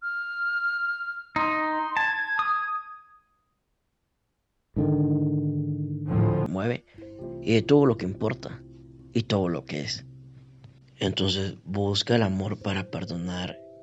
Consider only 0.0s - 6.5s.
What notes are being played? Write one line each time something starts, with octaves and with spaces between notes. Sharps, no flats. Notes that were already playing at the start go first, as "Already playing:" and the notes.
F6
D#4 C6
C6
A5 G#6
D#6
G#2 D3 D#3
D2 A2 F3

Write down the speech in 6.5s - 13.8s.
mueve y de todo lo que importa y todo lo que es. Entonces busca el amor para perdonar